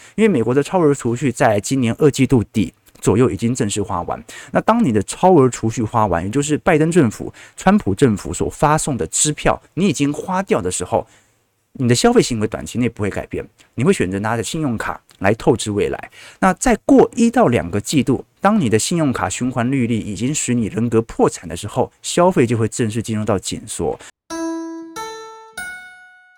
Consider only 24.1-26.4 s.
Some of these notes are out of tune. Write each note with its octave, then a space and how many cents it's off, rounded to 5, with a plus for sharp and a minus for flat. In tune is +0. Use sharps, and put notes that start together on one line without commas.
E4 -5
A4 +15
F#5 -15